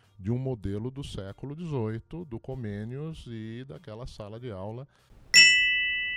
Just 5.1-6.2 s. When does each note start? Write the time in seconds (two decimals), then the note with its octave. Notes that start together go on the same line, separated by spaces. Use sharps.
5.34 B6 E7 F#7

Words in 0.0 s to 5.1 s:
de um modelo do século XVIII, do Comênios e daquela sala de aula